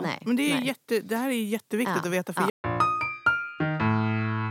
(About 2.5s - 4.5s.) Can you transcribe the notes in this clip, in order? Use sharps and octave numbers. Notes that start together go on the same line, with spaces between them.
A#1
D#6
D7
F6
D#3
A2